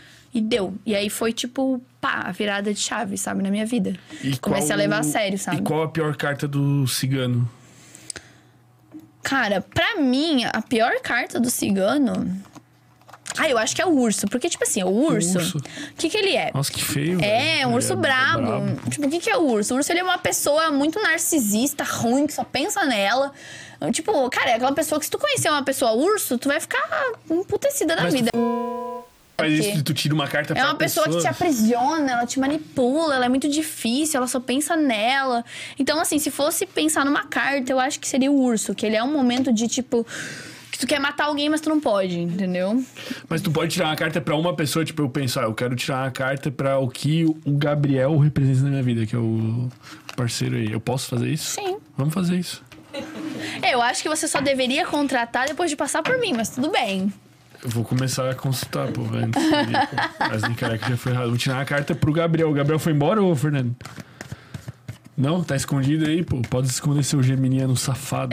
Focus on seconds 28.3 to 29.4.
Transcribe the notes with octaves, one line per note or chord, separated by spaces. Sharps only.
A#3 B4